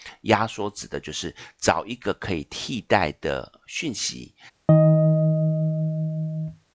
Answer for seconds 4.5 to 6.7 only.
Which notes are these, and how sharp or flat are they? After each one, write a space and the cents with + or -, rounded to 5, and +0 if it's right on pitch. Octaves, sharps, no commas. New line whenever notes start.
D#3 +30 D#5 +5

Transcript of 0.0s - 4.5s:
压缩指的就是找一个可以替代的讯息，